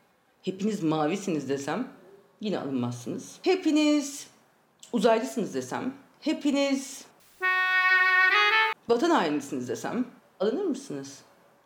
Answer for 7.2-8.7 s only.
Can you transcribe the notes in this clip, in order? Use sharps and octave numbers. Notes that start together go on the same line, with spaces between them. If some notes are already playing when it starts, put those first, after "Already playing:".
F#4
G4
G#4
A4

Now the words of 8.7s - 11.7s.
vatan hainisiniz desem alınır mısınız?